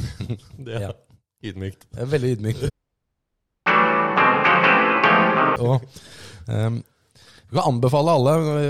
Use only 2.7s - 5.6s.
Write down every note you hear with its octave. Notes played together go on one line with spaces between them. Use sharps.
E3 F#3 G3 A3 D4 F#4
B2 D3 G#3 C4
F3 F#3 G#3 F#4 G4
A3 C4 C#4 E4 G4 B4
E2 F3 G#3 A3 G4 C#5
C3 D#3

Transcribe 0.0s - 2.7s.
det, ja. Ydmykt. Veldig ydmykt.